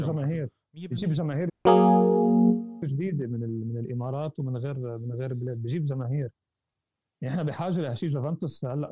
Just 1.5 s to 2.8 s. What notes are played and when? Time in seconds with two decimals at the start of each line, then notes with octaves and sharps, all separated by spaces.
1.65 F#3 A#3 G#4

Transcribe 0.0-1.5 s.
مشجع جماهير 100% بيجيب جماهير